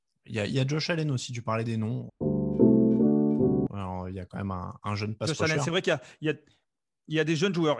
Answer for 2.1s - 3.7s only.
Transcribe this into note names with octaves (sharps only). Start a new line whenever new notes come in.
D2 D3 G3
C2 C3 F#3 A3 C4
D3 A3 D4 F#4
D2 C3 G3 D4 F#4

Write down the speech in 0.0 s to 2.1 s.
Il y, a, il y, a, Josh Allen aussi, tu parlais des noms.